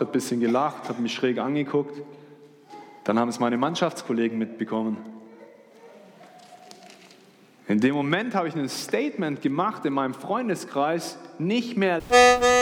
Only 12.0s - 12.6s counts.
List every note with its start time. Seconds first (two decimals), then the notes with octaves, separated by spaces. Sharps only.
12.12 B3
12.40 B3